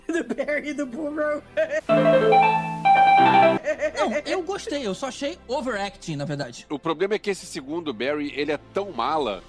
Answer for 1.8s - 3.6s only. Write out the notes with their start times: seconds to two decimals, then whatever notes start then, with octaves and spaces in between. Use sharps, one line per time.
1.89 E3 A3 D4 E5
1.97 C5
2.05 E5
2.13 C5
2.21 A4
2.32 G5
2.43 A5
2.85 G5
2.97 G5
3.07 G5
3.17 C3 G3 E4 G5
3.26 A5
3.34 G5
3.42 E5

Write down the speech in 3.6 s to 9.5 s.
Não, eu gostei, eu só achei overacting, na verdade. O problema é que esse segundo Barry, ele é tão mala.